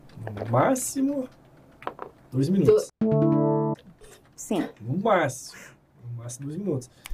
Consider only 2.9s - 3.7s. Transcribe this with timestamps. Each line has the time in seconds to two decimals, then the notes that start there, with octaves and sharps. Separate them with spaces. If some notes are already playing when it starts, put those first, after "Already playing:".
3.01 A3
3.12 D3
3.22 E4
3.32 D4